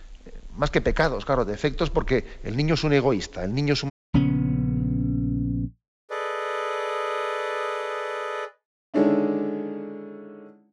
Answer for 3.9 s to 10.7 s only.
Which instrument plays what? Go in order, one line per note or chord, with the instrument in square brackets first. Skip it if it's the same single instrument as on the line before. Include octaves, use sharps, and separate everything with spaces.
[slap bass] A#1 C#3 B3 C#4
[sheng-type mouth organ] G#4 A4 B4 D5 D#5
[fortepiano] D3 D#3 G#3 C#4 D4 E4